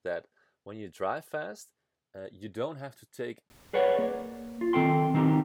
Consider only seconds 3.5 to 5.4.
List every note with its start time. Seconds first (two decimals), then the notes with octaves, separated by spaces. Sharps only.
3.73 G#4 B4 C#5 D5 F#5
3.98 A#3
4.61 F4
4.73 D#3 C4 A4 G5 C6
5.14 D#3 C4 D#4 G4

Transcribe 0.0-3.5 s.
that when you dry fast, uh, you don't have to take